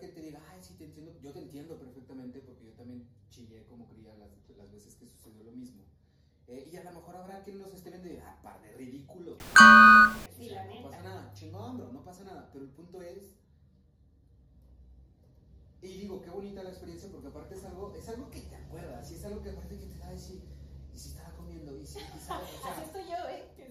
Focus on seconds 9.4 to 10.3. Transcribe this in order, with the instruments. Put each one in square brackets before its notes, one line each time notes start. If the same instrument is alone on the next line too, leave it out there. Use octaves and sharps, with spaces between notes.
[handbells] A3 C#6 G6 [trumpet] D#6 [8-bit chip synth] F#6